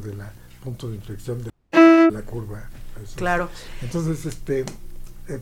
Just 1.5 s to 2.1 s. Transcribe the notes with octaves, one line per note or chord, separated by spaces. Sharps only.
E4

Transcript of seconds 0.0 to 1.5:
de la punto de inflexión de